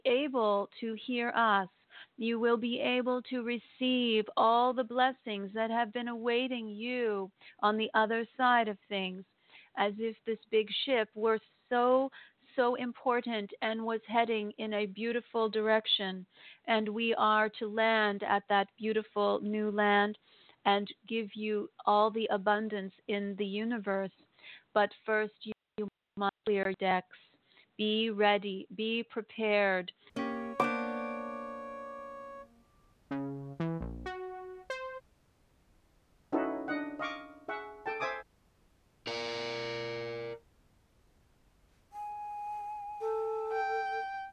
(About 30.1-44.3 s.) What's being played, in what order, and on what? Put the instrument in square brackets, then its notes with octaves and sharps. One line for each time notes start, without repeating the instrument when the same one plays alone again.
[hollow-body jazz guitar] A#3 G4 [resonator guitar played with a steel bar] C#4 [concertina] C#5
[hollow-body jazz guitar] A#3 [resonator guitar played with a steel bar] B3 D4 C5 [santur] D6
[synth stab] C#3
E3
A#1
F#4
C5
[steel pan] C#4 D#4 E4 F#4 A4 B4
D4 D#5 F#5
D#5 F5 C#6 D6
G#4 E5 F#5 C#6
A4 G5 A5
C5 E5 G#5 D6 D#6
[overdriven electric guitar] A#4 D5
[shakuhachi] G#5
[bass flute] A4
[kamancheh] G5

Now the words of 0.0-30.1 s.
able to hear us. You will be able to receive all the blessings that have been awaiting you on the other side of things, as if this big ship were so so important and was heading in a beautiful direction. And we are to land at that beautiful new land and give you all the abundance in the universe. But first, you, must clear decks. Be ready, be prepared.